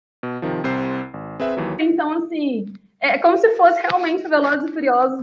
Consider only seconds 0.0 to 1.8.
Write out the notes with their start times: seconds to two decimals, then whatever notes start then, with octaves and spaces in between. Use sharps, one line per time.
0.23 B2
0.42 C3 D#3 F3
0.64 C2 C3 C5 C7
1.14 G#1
1.40 C4 G#4 B4 E5
1.57 D#2 E3 F#3